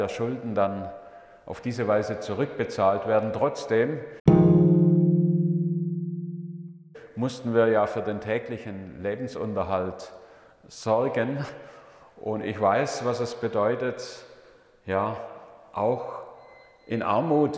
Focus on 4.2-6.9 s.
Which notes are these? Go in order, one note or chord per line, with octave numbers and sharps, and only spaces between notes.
D#3 F3 G#3